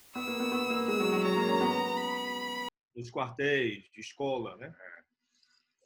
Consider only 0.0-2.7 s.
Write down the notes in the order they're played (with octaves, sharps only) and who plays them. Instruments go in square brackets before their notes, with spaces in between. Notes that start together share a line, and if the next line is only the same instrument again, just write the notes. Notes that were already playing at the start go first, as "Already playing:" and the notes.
[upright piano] B3 [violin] E6
[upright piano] A#3
B3
B3
A#3
[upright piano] G#3 [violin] E6
[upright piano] F#3
F#3
[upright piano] F#3 [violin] A#5
[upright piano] A#3
C#4
B3
[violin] B5